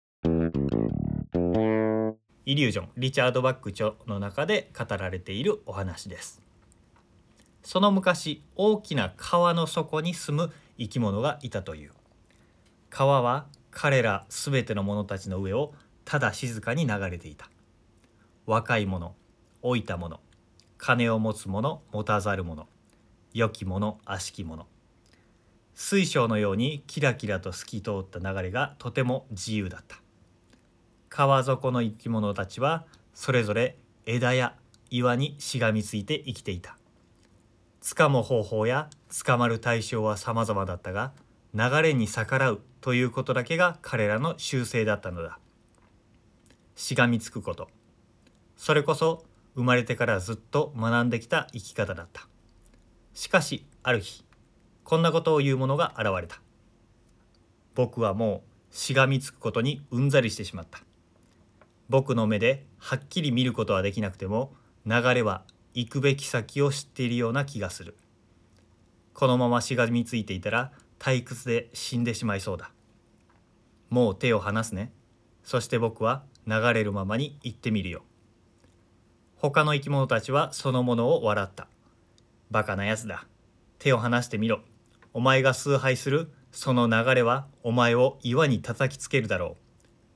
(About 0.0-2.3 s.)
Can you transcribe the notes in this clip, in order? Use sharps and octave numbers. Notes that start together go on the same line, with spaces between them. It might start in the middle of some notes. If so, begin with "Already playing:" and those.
E2
C#2
A1
D1
F2
A2